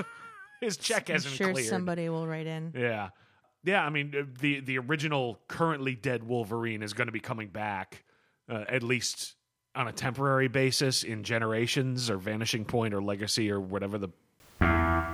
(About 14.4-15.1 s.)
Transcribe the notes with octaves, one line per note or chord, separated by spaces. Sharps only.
E2